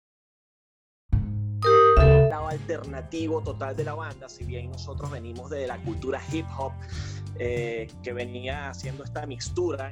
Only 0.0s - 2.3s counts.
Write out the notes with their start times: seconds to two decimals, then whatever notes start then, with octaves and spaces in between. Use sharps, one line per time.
1.12 G#2
1.63 G4 A#4 D#6
1.97 D2 C#3 A4 E5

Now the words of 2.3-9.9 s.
lado alternativo total de la banda, si bien nosotros venimos de la cultura hip hop, eh, que venía haciendo esta mixtura